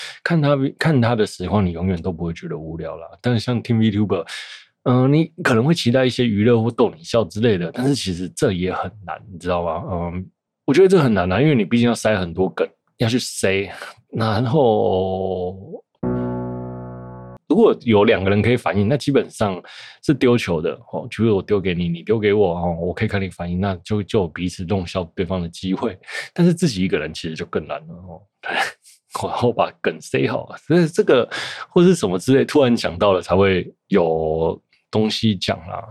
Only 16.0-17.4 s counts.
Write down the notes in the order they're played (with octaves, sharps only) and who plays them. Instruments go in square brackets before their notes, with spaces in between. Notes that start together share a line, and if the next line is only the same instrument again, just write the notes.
[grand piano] B1 B2